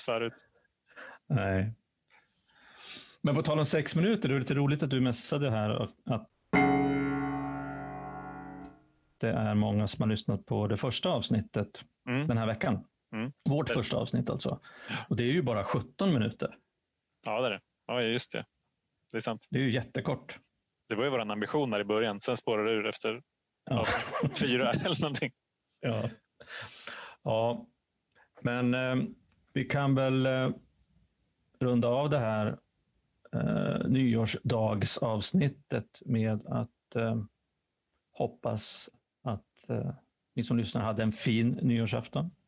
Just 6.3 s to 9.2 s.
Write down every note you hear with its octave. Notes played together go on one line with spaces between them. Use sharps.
B1 C#3 F#5 C7